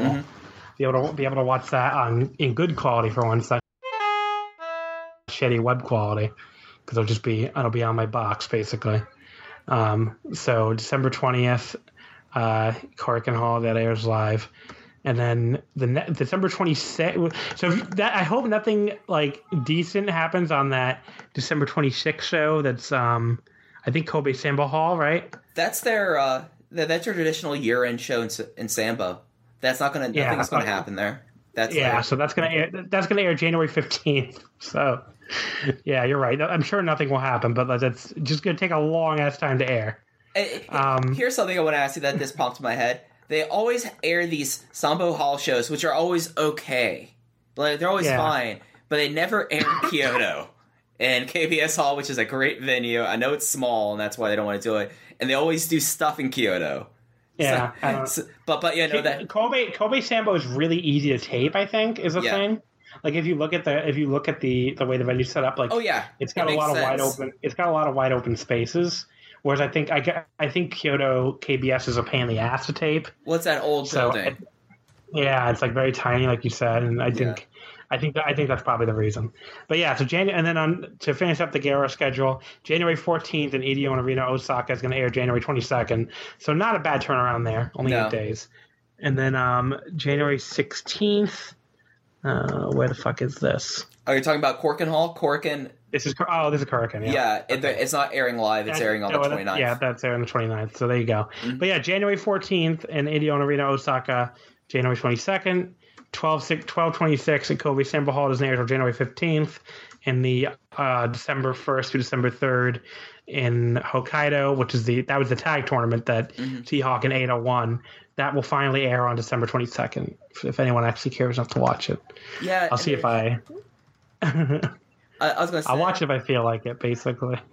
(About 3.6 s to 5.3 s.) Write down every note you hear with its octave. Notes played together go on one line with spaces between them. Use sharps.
C5
A4
G#4
E4